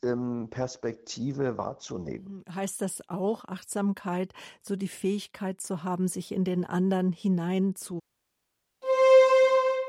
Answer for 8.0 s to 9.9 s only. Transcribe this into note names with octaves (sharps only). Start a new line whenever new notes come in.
C5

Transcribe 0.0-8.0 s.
Perspektive wahrzunehmen. Heißt das auch Achtsamkeit, so die Fähigkeit zu haben, sich in den anderen hinein zu